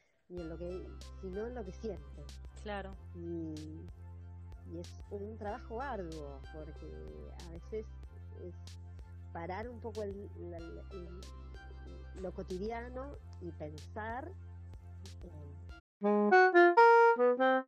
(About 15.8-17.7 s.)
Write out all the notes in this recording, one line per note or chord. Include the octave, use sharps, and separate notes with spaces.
G#3
F#4
F4
A#4
B3
C4